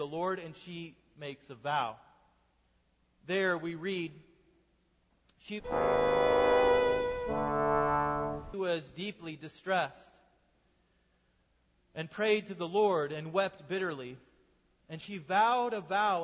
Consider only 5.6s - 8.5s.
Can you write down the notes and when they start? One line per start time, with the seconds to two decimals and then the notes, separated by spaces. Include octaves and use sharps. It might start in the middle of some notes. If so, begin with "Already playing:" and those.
5.70 G#1 D#2 B4
7.28 D3 A3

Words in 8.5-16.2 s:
was deeply distressed and prayed to the Lord and wept bitterly. And she vowed a vow